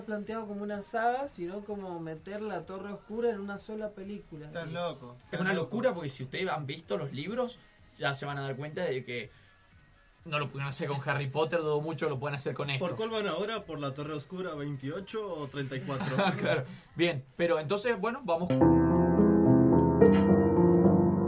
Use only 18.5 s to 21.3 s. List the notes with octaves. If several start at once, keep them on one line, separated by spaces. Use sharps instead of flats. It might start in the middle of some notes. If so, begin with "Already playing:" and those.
Already playing: C3 C5
E2
F3
G#3
C3
E2
G2 A#4
G1
F3
G1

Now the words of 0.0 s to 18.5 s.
planteado como una saga, sino como meter la Torre Oscura en una sola película. Y- loco. Es una locura porque si ustedes han visto los libros, ya se van a dar cuenta de que no lo pudieron hacer con Harry Potter, dudo mucho que lo pueden hacer con esto. ¿Por cuál van ahora? ¿Por la Torre Oscura 28 o 34? claro. Bien, pero entonces, bueno, vamos